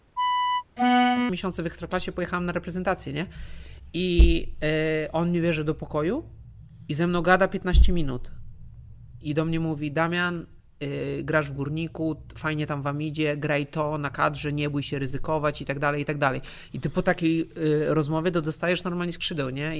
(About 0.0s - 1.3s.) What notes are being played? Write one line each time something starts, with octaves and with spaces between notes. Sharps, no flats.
B5
B3 F#5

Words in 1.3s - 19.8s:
miesiące w Ekstraklasie, pojechałem na reprezentację, nie? I yy, on mnie bierze do pokoju i ze mną gada 15 minut. I do mnie mówi, Damian, yy, grasz w Górniku, fajnie tam wam idzie, graj to na kadrze, nie bój się ryzykować i tak dalej, i tak dalej. I ty po takiej yy, rozmowie to dostajesz normalnie skrzydeł, nie?